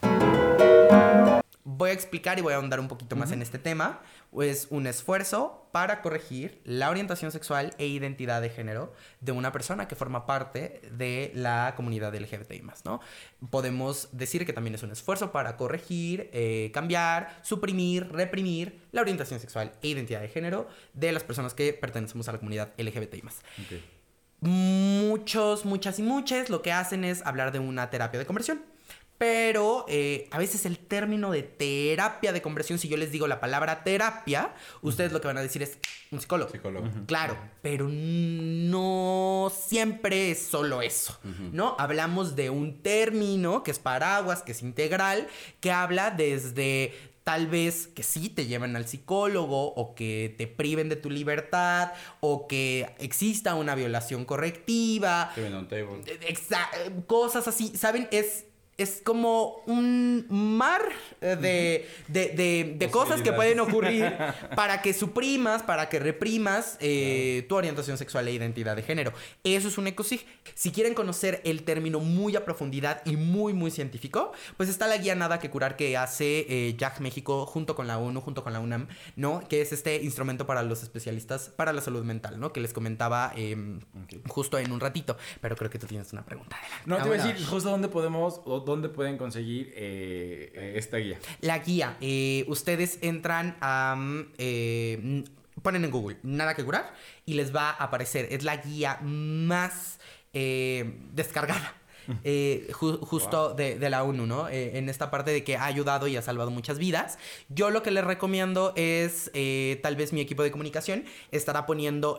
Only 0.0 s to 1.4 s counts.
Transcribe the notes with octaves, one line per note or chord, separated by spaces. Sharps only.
B2 F#3 A3
D2 C#3 E4 G#4
B4
F#4 A#4 D#5 E5
G#3 A#3 B3
D2 D5 G#5